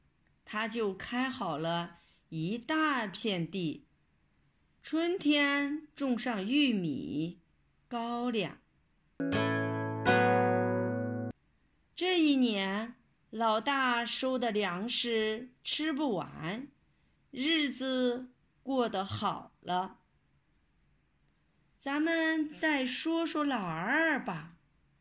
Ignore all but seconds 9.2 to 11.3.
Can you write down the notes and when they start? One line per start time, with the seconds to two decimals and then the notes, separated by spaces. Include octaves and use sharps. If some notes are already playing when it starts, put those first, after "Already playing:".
Already playing: E3 C#4 F#4
9.32 A2 A3 E4
10.05 A2 F#3 B3 F#4 B4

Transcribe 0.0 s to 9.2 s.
他就开好了一大片地。春天种上玉米、高粱。